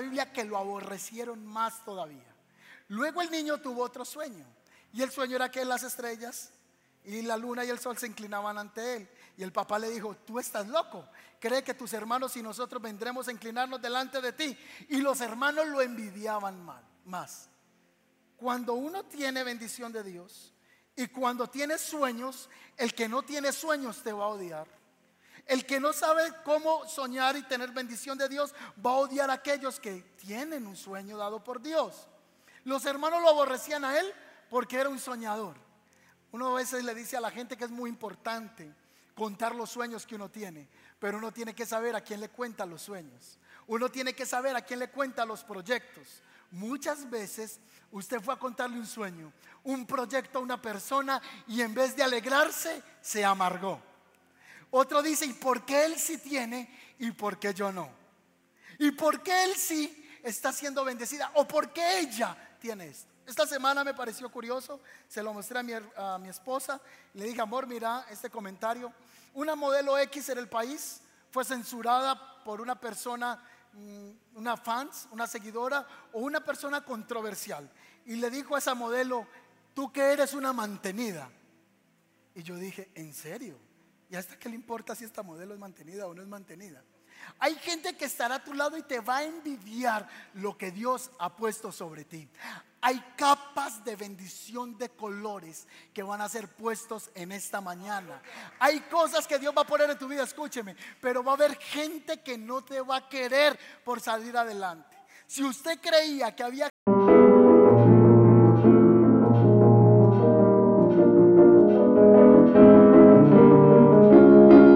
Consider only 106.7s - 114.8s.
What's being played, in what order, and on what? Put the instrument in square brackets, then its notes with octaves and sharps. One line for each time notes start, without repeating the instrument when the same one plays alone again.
[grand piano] G3
B3 E4 G#4
G3
B3 E4 G#4
A#2
F3 A3
A#2
F3 A3
E3
A3 C4 F4
E3
A3 C4 F4
A#2
F3 G#3
A#2
F3 G#3
G3
A#3 D#4
G3
A#3 D#4
F3
A#3 D4 F4
F3
A#3 D4 F4
G#3
B3 D4
G#3
B3 D4
E3
G#3 C4 E4
E3
G#3 C4 E4
D3
G3 A#3
D3
G3 A#3
G#3
C#4 F4
G#3
C#4 F4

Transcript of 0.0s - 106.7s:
Biblia que lo aborrecieron más todavía. Luego el niño tuvo otro sueño. Y el sueño era que las estrellas y la luna y el sol se inclinaban ante él. Y el papá le dijo, tú estás loco. Cree que tus hermanos y nosotros vendremos a inclinarnos delante de ti. Y los hermanos lo envidiaban más. Cuando uno tiene bendición de Dios y cuando tiene sueños, el que no tiene sueños te va a odiar. El que no sabe cómo soñar y tener bendición de Dios va a odiar a aquellos que tienen un sueño dado por Dios. Los hermanos lo aborrecían a él porque era un soñador. Uno a veces le dice a la gente que es muy importante contar los sueños que uno tiene, pero uno tiene que saber a quién le cuenta los sueños. Uno tiene que saber a quién le cuenta los proyectos. Muchas veces usted fue a contarle un sueño, un proyecto a una persona y en vez de alegrarse, se amargó. Otro dice, ¿y por qué él sí tiene y por qué yo no? ¿Y por qué él sí está siendo bendecida o por qué ella tiene esto? Esta semana me pareció curioso, se lo mostré a mi, a mi esposa, le dije, amor, mira este comentario. Una modelo X en el país fue censurada por una persona, mm, una fans, una seguidora o una persona controversial. Y le dijo a esa modelo, tú que eres una mantenida. Y yo dije, ¿en serio? ¿Y hasta qué le importa si esta modelo es mantenida o no es mantenida? Hay gente que estará a tu lado y te va a envidiar lo que Dios ha puesto sobre ti. Hay capas de bendición de colores que van a ser puestos en esta mañana. Hay cosas que Dios va a poner en tu vida, escúcheme, pero va a haber gente que no te va a querer por salir adelante. Si usted creía que había